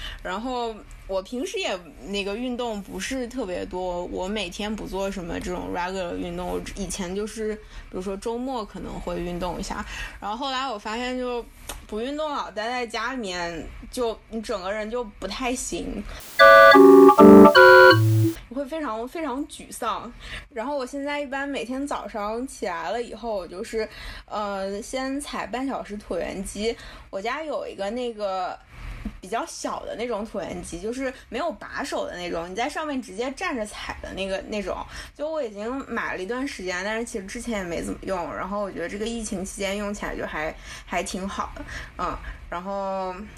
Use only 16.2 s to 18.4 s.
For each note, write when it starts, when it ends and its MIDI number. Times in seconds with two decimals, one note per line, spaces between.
16.39 16.71 73
16.39 16.71 76
16.39 16.71 86
16.39 16.71 90
16.74 17.08 61
16.74 17.08 66
16.74 17.08 67
17.19 17.44 55
17.19 17.44 57
17.19 17.44 62
17.19 17.44 67
17.19 17.44 69
17.55 17.90 66
17.55 17.90 72
17.55 17.90 83
17.55 17.90 89
17.55 17.90 90
17.91 18.24 45